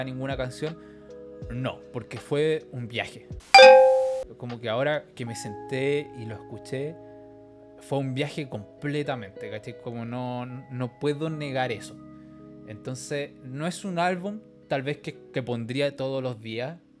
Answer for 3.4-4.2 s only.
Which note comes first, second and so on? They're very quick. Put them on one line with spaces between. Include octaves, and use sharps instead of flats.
G5 C5 G#5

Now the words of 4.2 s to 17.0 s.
Como que ahora que me senté y lo escuché, fue un viaje completamente, ¿cachai? Como no, no puedo negar eso. Entonces, no es un álbum tal vez que, que pondría todos los días